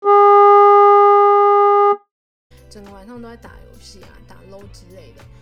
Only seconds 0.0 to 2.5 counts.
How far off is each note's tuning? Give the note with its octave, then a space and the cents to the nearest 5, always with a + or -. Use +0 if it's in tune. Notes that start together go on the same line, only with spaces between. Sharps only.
G#4 -35